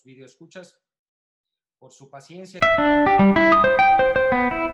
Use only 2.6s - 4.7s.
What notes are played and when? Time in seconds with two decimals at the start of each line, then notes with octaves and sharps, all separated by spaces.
2.62 E5
2.78 D4
3.06 G4
3.19 G3
3.36 E4
3.52 D#6
3.64 C5
3.79 G5
3.99 C5
4.16 C5
4.32 B3
4.51 E4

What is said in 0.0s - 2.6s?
videoescuchas por su paciencia